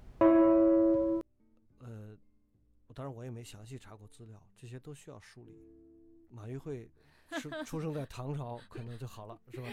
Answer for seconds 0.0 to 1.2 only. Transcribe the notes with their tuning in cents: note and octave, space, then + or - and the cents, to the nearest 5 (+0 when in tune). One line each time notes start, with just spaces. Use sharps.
E4 +0 C#5 +0